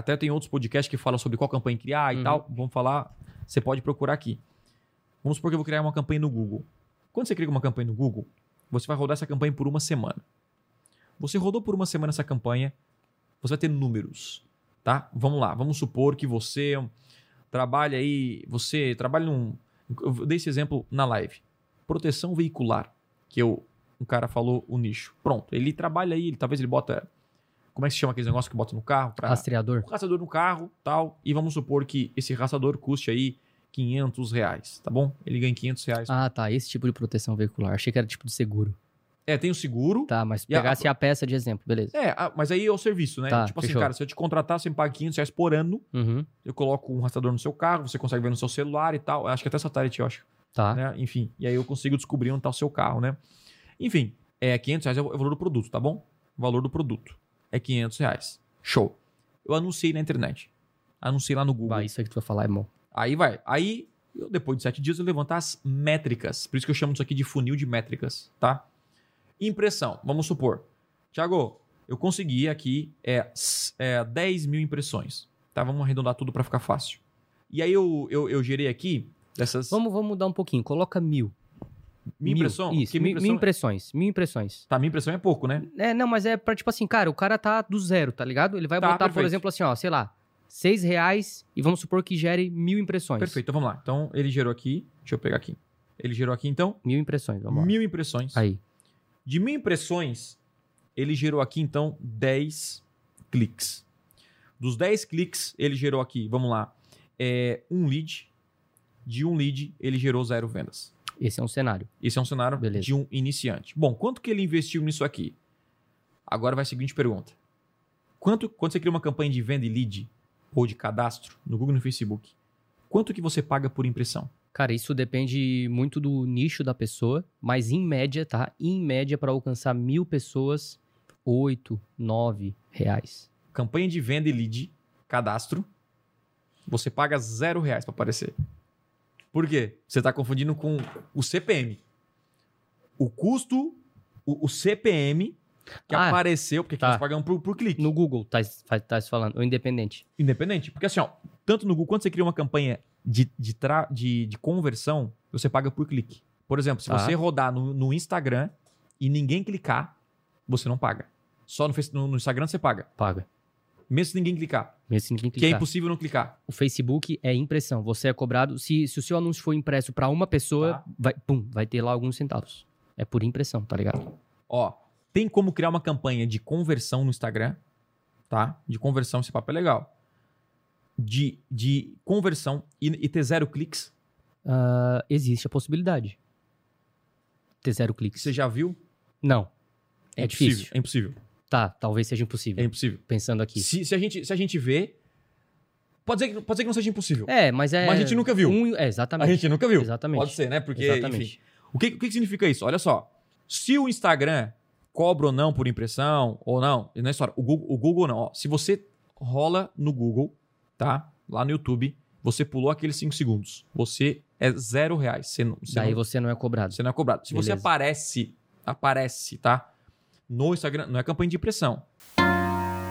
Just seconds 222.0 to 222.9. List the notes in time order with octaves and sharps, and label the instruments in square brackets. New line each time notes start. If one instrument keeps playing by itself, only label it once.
[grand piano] F#2 [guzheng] F4